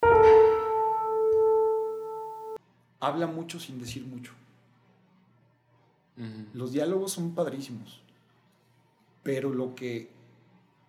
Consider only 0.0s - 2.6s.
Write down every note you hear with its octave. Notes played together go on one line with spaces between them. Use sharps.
A#4
A4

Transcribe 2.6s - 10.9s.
habla mucho sin decir mucho. Los diálogos son padrísimos, pero lo que